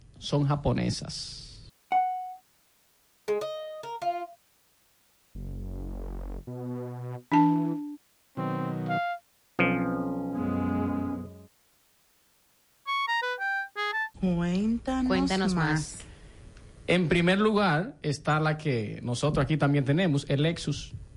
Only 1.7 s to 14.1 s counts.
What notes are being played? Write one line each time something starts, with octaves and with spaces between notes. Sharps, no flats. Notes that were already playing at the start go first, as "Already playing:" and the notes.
F#5
G#3
D#5
A#4
F4
F#1
B2
E3 D4 A5
B2 D#3 F#3 C4
F5
B1 F3 C4 C#4
F#2 G#3 B3
C#6
A#5
B4
G5
G#4
A5